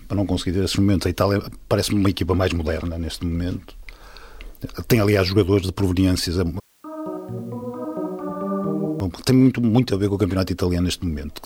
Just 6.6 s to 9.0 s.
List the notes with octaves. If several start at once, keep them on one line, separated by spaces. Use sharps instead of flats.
D#4
F#3
A#2
B3
D#4
F#3
D4
G3
D#3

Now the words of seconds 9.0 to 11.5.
Tem muito, muito a ver com o campeonato italiano neste momento.